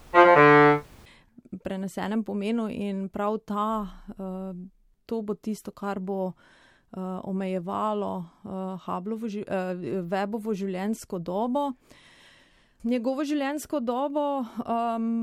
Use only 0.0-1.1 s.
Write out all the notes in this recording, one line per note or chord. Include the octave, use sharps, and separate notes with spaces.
F3
F3
D3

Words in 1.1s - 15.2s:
prenesenem pomenu in prav ta, uh, to bo tisto, kar bo uh, omejevalo uh, webovo življenjsko dobo. Njegovo življenjsko dobo, um,